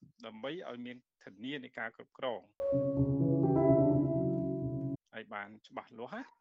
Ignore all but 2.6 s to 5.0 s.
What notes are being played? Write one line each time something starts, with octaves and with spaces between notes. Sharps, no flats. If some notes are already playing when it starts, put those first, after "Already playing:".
Already playing: C#5
C#3
C#3
E3
E3 G4
E4
C#3
D4
C#3 E4
F#3
F#3
C#3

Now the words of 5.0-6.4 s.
ឲ្យបានច្បាស់លាស់ណា